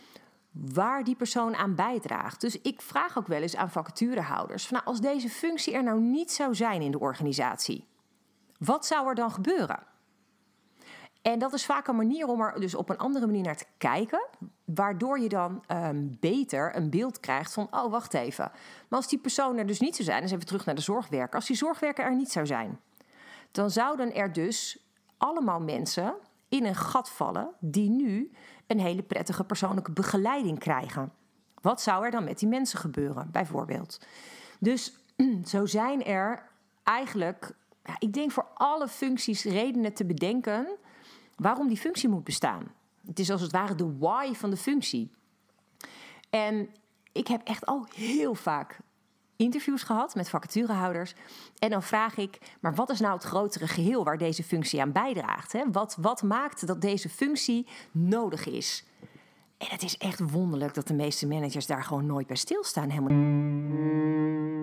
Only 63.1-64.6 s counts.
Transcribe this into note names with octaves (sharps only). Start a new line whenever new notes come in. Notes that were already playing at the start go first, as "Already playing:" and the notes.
Already playing: D3
D#3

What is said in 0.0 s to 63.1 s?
waar die persoon aan bijdraagt. Dus ik vraag ook wel eens aan vacaturehouders: nou, als deze functie er nou niet zou zijn in de organisatie, wat zou er dan gebeuren? En dat is vaak een manier om er dus op een andere manier naar te kijken, waardoor je dan um, beter een beeld krijgt van: oh, wacht even. Maar als die persoon er dus niet zou zijn, dus even terug naar de zorgwerker, als die zorgwerker er niet zou zijn, dan zouden er dus allemaal mensen in een gat vallen die nu een hele prettige persoonlijke begeleiding krijgen. Wat zou er dan met die mensen gebeuren, bijvoorbeeld? Dus zo zijn er eigenlijk, ik denk voor alle functies redenen te bedenken waarom die functie moet bestaan. Het is als het ware de why van de functie. En ik heb echt al heel vaak interviews gehad met vacaturehouders. En dan vraag ik, maar wat is nou het grotere geheel waar deze functie aan bijdraagt? Hè? Wat, wat maakt dat deze functie nodig is? En het is echt wonderlijk dat de meeste managers daar gewoon nooit bij stilstaan, helemaal